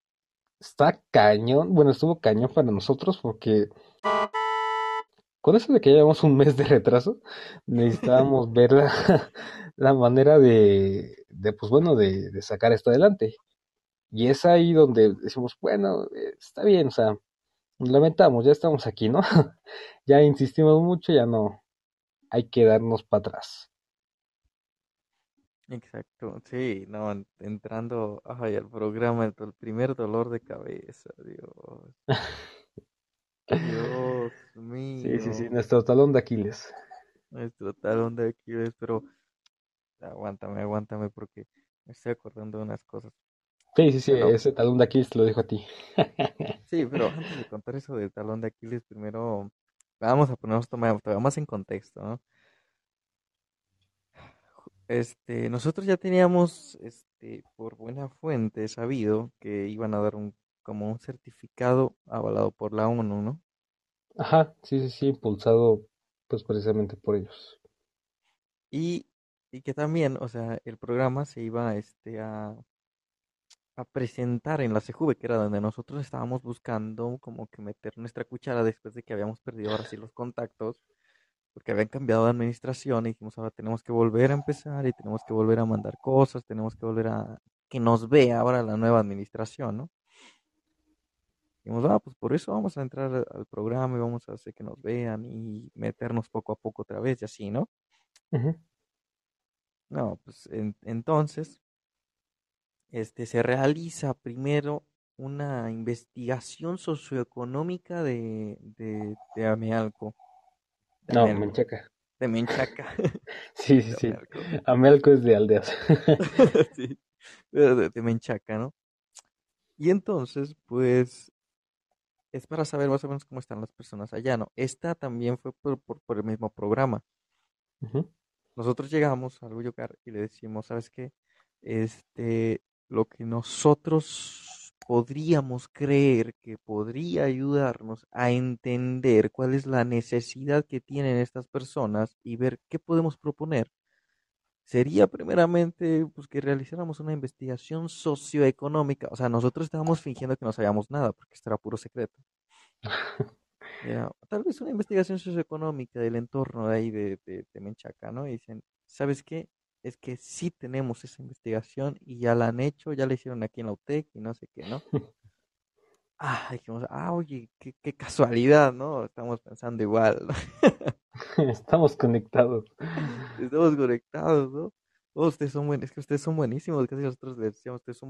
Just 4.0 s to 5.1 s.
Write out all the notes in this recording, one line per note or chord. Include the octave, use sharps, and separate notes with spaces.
G#3 A3 G4 B5
A4 B5